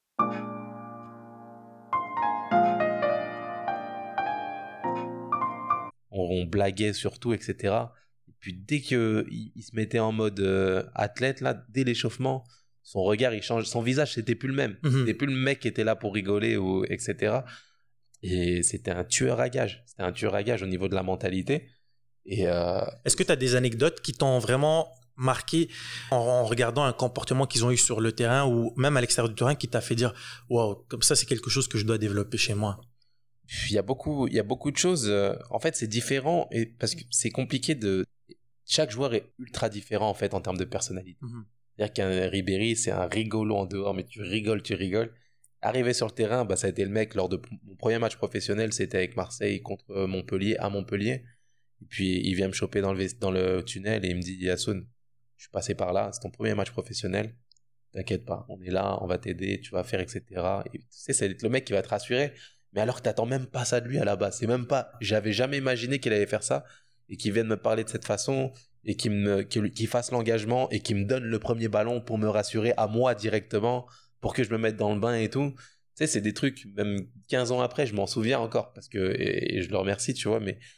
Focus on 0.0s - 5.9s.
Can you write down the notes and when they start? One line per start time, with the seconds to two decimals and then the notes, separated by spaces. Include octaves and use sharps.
0.19 A#2 G#3 D4 D6
1.93 C6
2.17 A#5
2.22 G#5
2.51 A#2 F3 G#3 F5
2.80 D#5
3.02 D5
3.10 D#5
3.68 G5
4.18 G5
4.26 G#5
4.83 A#2 F3 C4 A#5
5.32 D6
5.41 C6
5.70 D6